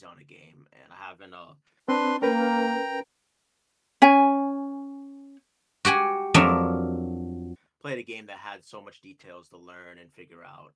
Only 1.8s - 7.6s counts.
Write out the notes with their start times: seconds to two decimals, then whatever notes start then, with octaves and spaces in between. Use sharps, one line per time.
1.89 C4 D4 B4 C6
2.22 A#3 C#4 A#4 B4 G5 A#5
4.02 C#4 G#5
5.85 F#4 G4 F#5 G#5
6.34 F2 F#3 D4 F4 A#4 E5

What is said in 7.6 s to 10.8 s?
played a game that had so much details to learn and figure out,